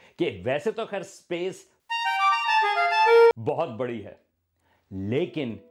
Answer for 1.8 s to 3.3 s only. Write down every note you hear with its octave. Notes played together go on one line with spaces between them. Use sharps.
A#5
G5
D6
A#5
A5
G#4
F5
A5
A#4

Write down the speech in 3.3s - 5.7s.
بہت بڑی ہے، لیکن